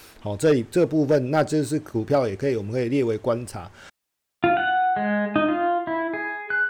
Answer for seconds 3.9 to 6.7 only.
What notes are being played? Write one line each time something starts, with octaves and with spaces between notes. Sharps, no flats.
F4
F#5
G#3
D#4
F4
E4
G#4
F#6